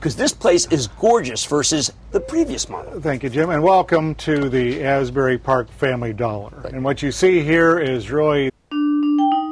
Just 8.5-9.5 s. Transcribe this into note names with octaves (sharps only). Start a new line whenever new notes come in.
D4
D4
G5
D#4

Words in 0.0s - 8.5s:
Because this place is gorgeous versus the previous model. Thank you, Jim, and welcome to the Asbury Park Family Dollar. And what you see here is really